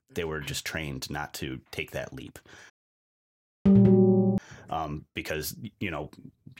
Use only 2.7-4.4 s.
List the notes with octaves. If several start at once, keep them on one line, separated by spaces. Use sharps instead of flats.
G3
A#2
F#3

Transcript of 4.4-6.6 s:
Um, because you know,